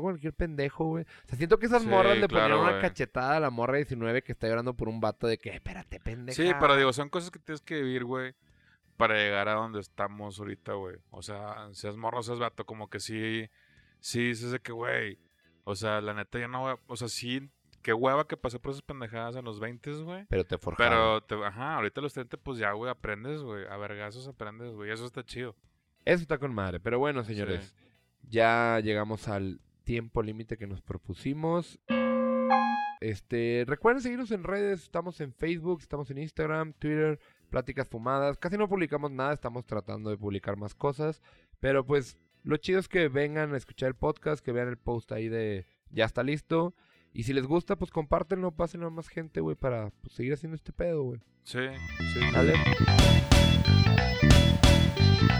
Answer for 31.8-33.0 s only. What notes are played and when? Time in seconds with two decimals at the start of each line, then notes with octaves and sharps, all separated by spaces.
31.90 A#3 C5 C#5
32.50 G5 G#5 C6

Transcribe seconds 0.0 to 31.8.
cualquier pendejo, güey. O sea, siento que esas Sí, morras le claro, ponían una güey. cachetada a la morra de 19 que está llorando por un vato de que, espérate, pendeja. Sí, pero digo, son cosas que tienes que vivir, güey, para llegar a donde estamos ahorita, güey. O sea, seas morro, seas vato, como que sí, sí, dices de que, güey, o sea, la neta ya no, voy a- o sea, sí, qué hueva que pasé por esas pendejadas en los 20, güey. Pero te forjaron. Pero, te, ajá, ahorita los 30, pues ya, güey, aprendes, güey, a vergazos aprendes, güey, eso está chido. Eso está con madre. Pero bueno, señores, ya llegamos al tiempo límite que nos propusimos.